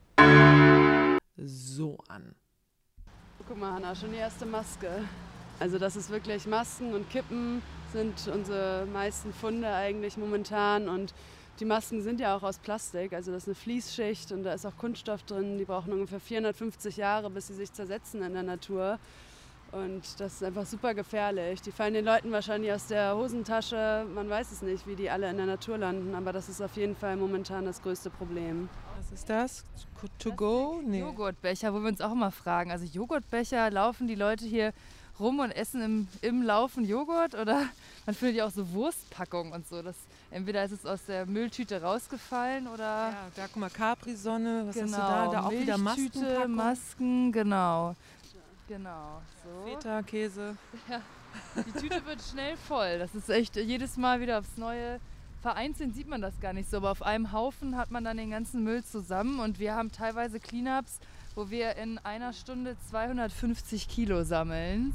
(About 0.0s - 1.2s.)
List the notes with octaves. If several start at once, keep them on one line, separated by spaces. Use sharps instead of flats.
D2 D3 C6 G#6